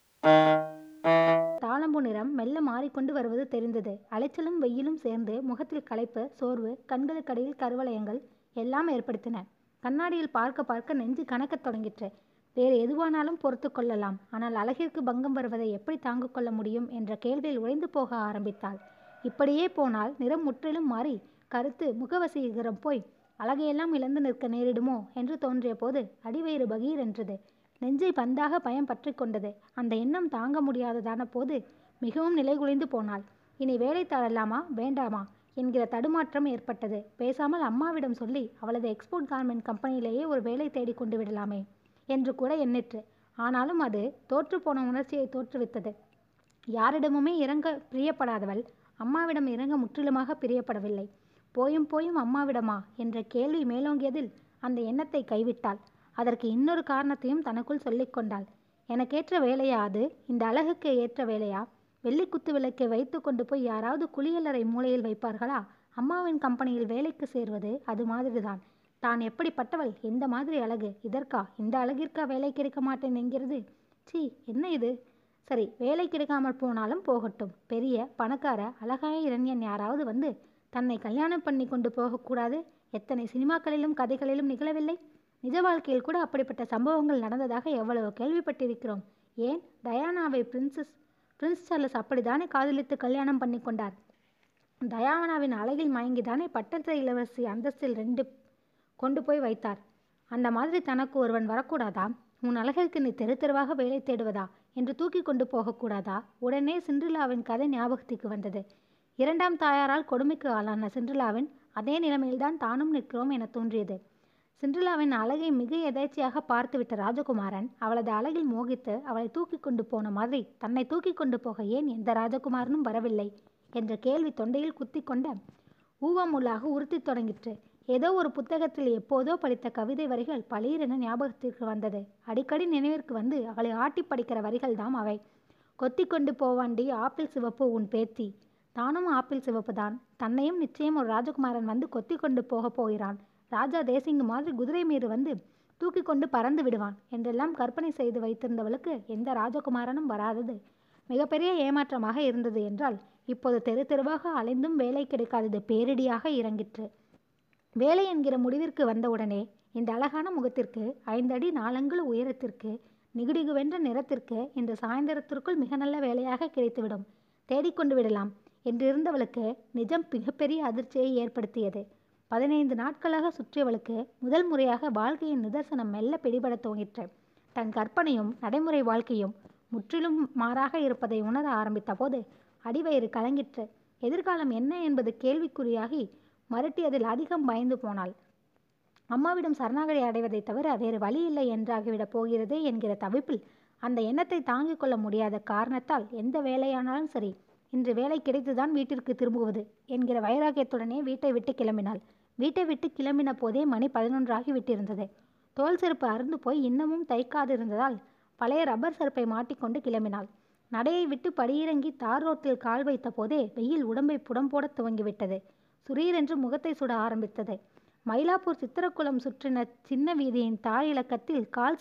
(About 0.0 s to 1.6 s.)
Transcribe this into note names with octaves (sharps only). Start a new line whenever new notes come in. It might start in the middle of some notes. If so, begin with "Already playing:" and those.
D#3
E3